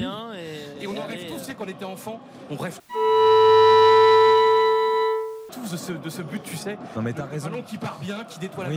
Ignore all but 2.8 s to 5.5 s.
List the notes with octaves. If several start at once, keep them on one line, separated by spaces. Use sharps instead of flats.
A4 B5